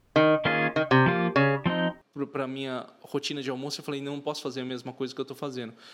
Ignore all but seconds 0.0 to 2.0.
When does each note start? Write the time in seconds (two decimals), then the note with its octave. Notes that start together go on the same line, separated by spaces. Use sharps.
0.16 D#3
0.45 D#3 A#3 C#4 F4 G#4
0.76 D#3
0.91 C3
1.06 F3 A#3 F4
1.36 C#3
1.66 F3 C4 D#4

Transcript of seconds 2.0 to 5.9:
para minha rotina de almoço, eu falei, não posso fazer a mesma coisa que eu estou fazendo.